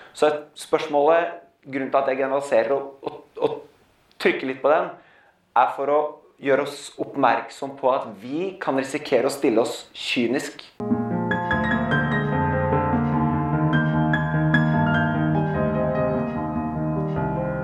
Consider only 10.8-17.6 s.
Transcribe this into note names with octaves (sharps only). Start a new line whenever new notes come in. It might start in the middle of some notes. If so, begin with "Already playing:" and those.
Already playing: A#2 G#3
A#2
F3
F3 G#6
D2 G#6
A#6
A#3 G#6
D3 G6
G#3 A#6
F2
C4
D3
A#3
D#2
D#2
D#3
A#3 G6
D#2
D#2 G#6
D#3
A#3 G#6
G2
F6
G2 G6
D#3
G3 G#5
D2 D#5
C4 D#5
C3 D#5
A#3
D#2
D#2
D#3
G3
C2
C4